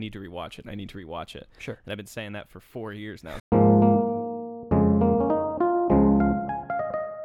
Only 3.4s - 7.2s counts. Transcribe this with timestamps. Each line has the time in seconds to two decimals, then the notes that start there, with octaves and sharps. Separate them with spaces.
3.52 G#2 F3 G#3 A#3
3.82 A#3
4.71 F2 C#3 G#3
5.01 A#3
5.20 C#4
5.30 D#4
5.60 F4
5.90 C#2 C#3 F3 G#3
6.20 F5
6.49 G#5
6.70 F5
6.79 D#5
6.94 D#5